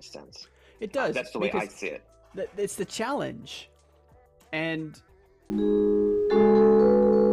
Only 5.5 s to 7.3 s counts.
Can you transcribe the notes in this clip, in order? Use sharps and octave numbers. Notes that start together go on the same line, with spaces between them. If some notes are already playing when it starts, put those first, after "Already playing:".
Already playing: G#3 D#4 F#4
G#4
G#3 C#4 F#4 A4
A4
B4
A4
B4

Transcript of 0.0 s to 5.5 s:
sense. It does. That's the way I see it. th- it's the challenge, and